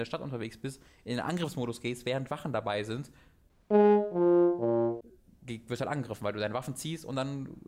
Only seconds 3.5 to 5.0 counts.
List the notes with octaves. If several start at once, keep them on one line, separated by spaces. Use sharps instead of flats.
G#3
F3
A#2